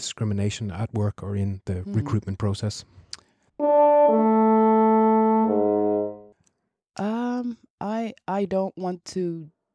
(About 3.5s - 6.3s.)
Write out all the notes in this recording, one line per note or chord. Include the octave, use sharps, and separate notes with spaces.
D4
A3
G#2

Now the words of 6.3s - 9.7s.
Um, I I don't want to